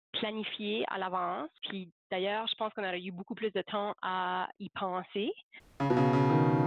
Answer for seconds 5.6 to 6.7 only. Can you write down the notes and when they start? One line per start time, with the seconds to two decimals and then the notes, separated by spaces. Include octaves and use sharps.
5.80 C#3
5.90 B2
5.97 C#3
6.13 C#3
6.30 D#3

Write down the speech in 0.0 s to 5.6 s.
planifié à l'avance. Puis d'ailleurs, je pense qu'on aurait eu beaucoup plus de temps à y penser.